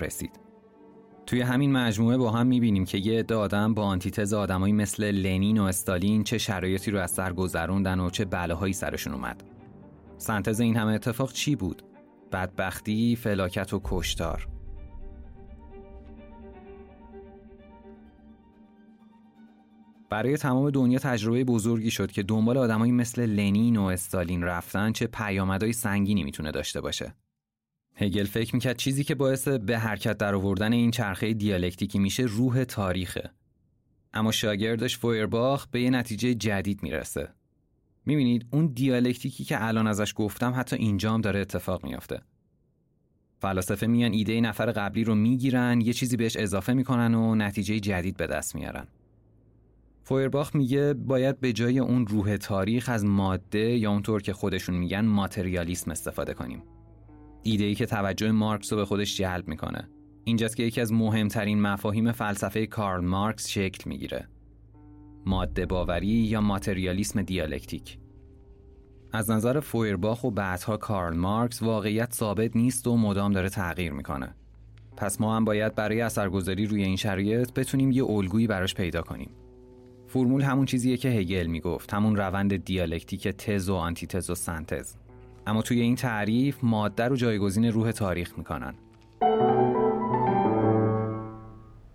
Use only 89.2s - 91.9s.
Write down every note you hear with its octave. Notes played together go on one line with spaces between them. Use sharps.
A3 F#5
B2
G5
B2
A3 B5
A3
B5
B2 A5
G3 G5
A2
A2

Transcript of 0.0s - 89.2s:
رسید. توی همین مجموعه با هم می‌بینیم که یه عده آدم با آنتیتز آدمایی مثل لنین و استالین چه شرایطی رو از سر گذروندن و چه بلاهایی سرشون اومد. سنتز این همه اتفاق چی بود؟ بدبختی فلاکت و کشتار. برای تمام دنیا تجربه بزرگی شد که دنبال آدمایی مثل لنین و استالین رفتن چه پیامدهای سنگینی می‌تونه داشته باشه. هگل فکر می‌کرد چیزی که باعث به حرکت در آوردن این چرخه دیالکتیکی میشه روح تاریخه. اما شاگردش فویرباخ به یه نتیجه جدید می‌رسه. می‌بینید اون دیالکتیکی که الان ازش گفتم حتی اینجا هم داره اتفاق میافته. فلاسفه میان ایده نفر قبلی رو می‌گیرن یه چیزی بهش اضافه می‌کنن و نتیجه جدید به دست میارن. فویرباخ میگه باید به جای اون روح تاریخ از ماده یا اونطور که خودشون میگن ماتریالیسم استفاده کنیم. ایده ای که توجه مارکس رو به خودش جلب می‌کنه. اینجاست که یکی از مهمترین مفاهیم فلسفه کارل مارکس شکل می‌گیره. ماده باوری یا ماتریالیسم دیالکتیک. از نظر فویرباخ و بعدها کارل مارکس واقعیت ثابت نیست و مدام داره تغییر می‌کنه. پس ما هم باید برای اثرگذاری روی این شرایط بتونیم یه الگویی براش پیدا کنیم. فرمول همون چیزیه که هگل می‌گفت همون روند دیالکتیک تز و آنتیتز و سنتز. اما توی این تعریف ماده رو جایگزین روح تاریخ می‌کنن.